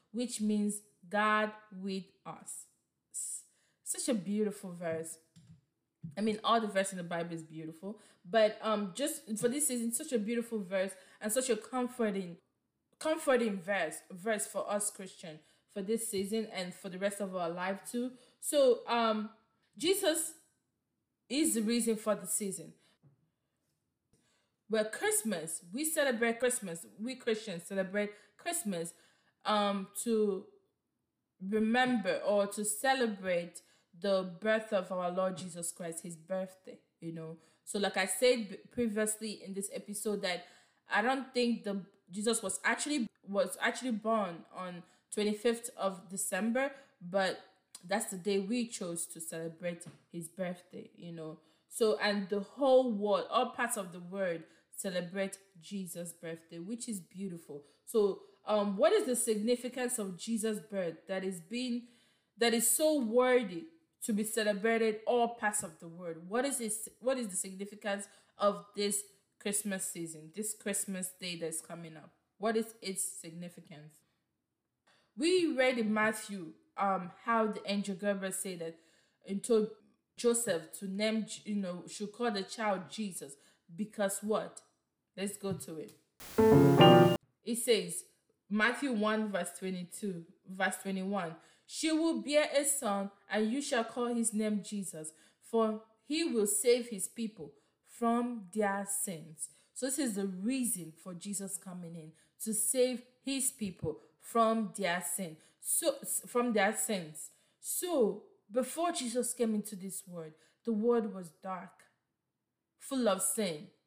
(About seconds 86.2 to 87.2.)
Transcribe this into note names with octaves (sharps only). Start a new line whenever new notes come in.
A3
C#3 F3
B2 D#3 F3 D5 G5 F7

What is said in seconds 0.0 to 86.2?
which means God with us. Such a beautiful verse. I mean, all the verse in the Bible is beautiful, but um, just for this season, such a beautiful verse and such a comforting, comforting verse, verse for us Christian for this season and for the rest of our life too. So, um, Jesus is the reason for the season. Well, Christmas, we celebrate Christmas. We Christians celebrate Christmas um, to remember or to celebrate the birth of our Lord Jesus Christ, his birthday, you know. So, like I said previously in this episode, that I don't think the Jesus was actually was actually born on 25th of December, but that's the day we chose to celebrate his birthday, you know. So, and the whole world, all parts of the world celebrate Jesus' birthday, which is beautiful. So, um, what is the significance of Jesus' birth that is being that is so worthy to be celebrated all parts of the world? What is this? What is the significance of this Christmas season, this Christmas day that's coming up? What is its significance? We read in Matthew um how the angel Gabriel said that and told Joseph to name you know should call the child Jesus because what Let's go to it.